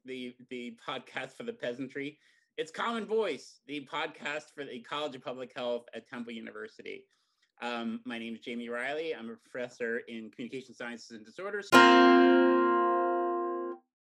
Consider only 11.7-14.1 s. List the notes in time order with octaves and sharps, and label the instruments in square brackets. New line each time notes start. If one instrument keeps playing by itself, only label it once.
[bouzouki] A#3 C4 F4